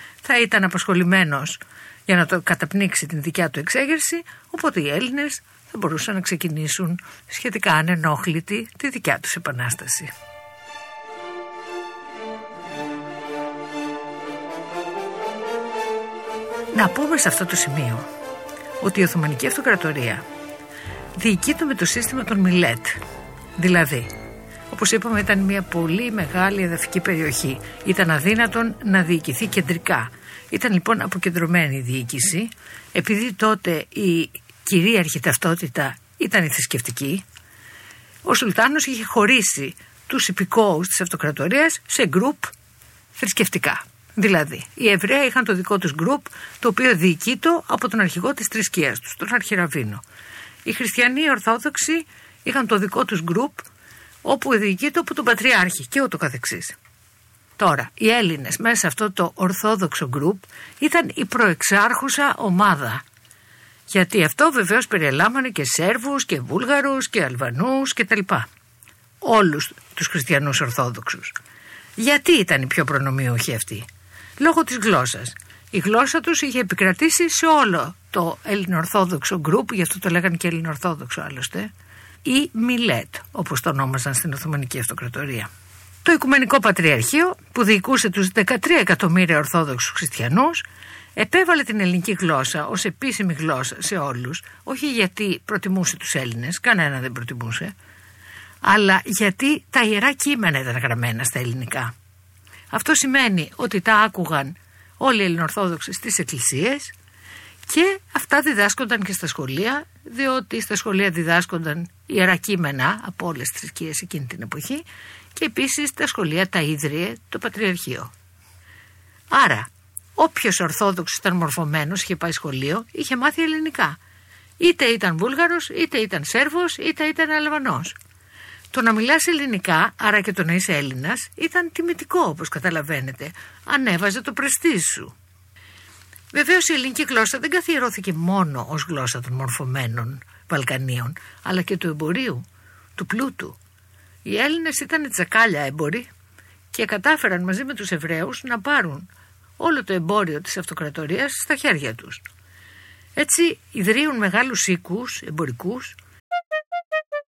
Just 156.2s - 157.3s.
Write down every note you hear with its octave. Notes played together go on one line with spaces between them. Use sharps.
F5
D#5
F5
D#5
D5